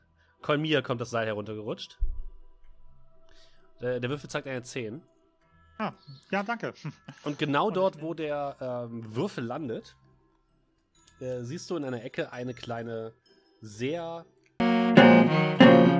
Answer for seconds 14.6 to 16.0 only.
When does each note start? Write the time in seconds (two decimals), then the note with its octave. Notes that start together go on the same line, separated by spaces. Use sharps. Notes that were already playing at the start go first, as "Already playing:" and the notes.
Already playing: F#3 A#3
14.97 A#2 F3 F#3 G#3 C4
15.28 D#3 F#3
15.60 A#2 C#3 F3 F#3 C4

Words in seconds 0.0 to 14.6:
Kolmir kommt das Seil heruntergerutscht. Der, der Würfel zeigt eine 10. Ah, ja, danke. Und genau dort, ich- wo der ähm, Würfel landet, äh, siehst du in einer Ecke eine kleine, sehr